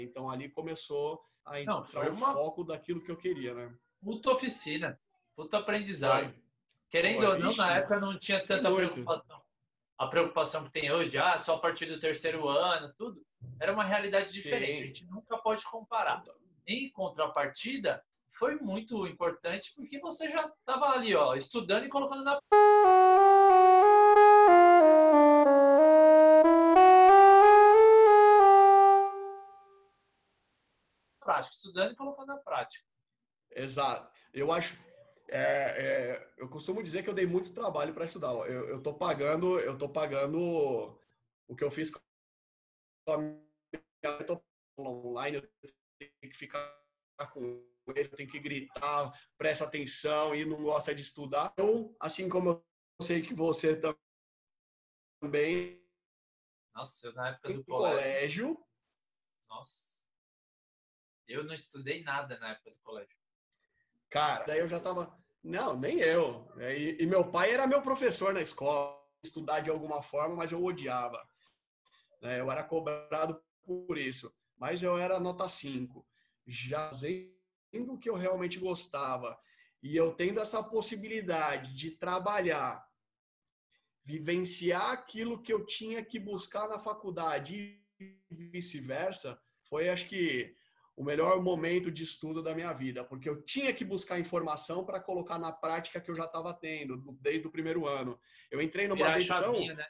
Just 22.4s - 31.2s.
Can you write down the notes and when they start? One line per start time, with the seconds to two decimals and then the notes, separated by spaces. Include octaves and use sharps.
22.52 G#4
22.84 F#4
23.17 G4
23.50 F#4
23.83 G#4
24.16 G#4
24.48 F4
24.81 D#4
25.13 D4
25.46 C#4
25.78 D#4
26.44 E4
26.76 F#4
27.09 G4
27.42 G#4
27.74 A4
28.07 G#4
28.40 G4